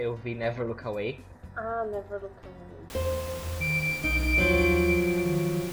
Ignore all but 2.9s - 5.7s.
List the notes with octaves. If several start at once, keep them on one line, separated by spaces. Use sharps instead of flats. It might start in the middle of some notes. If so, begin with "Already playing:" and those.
E2 C5
D#3 D7
B1 D#4
D#2 F3 F#3
D#3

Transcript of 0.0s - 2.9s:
Eu vi Never Look Away. Ah, Never Look Away.